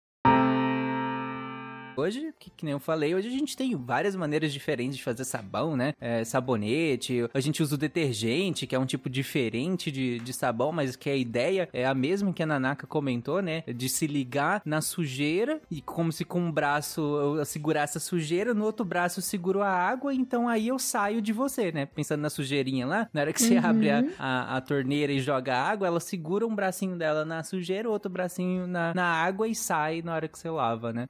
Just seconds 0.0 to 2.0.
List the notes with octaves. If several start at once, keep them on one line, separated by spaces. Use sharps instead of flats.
C3 A3 A#5